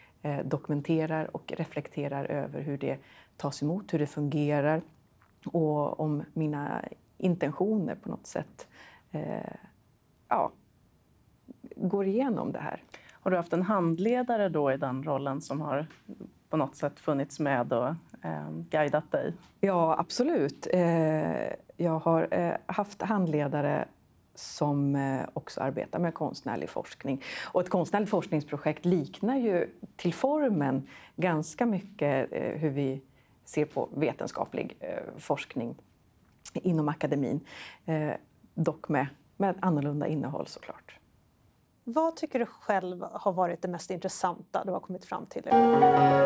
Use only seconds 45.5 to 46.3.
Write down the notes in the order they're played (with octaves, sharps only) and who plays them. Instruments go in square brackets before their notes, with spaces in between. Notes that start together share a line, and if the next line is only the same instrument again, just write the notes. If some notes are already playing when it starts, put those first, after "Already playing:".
[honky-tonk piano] A#3 [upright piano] G5
[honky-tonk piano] C#3
[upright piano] F#5
[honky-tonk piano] C#3
[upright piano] C#5